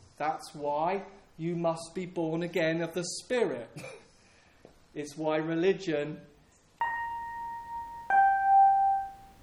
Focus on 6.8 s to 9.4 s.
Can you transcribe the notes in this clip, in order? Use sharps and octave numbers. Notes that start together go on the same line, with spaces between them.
A#5
G5